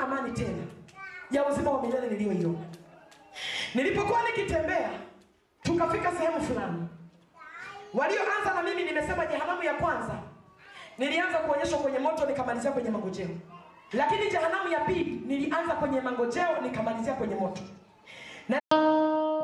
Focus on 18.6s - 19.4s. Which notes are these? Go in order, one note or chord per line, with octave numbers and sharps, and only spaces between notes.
D#4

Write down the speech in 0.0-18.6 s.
amani tena ya uzima wa milele niliyoiona. Nilipokuwa nikitembea tukafika sehemu fulani. Walioanza na mimi nimesema jehanamu ya kwanza nilianza kuonyeshwa kwenye moto nikamalizia kwenye mangojeo lakini jehanamu ya pili nilianza kwenye mangojeo nikamalizia kwenye moto. Na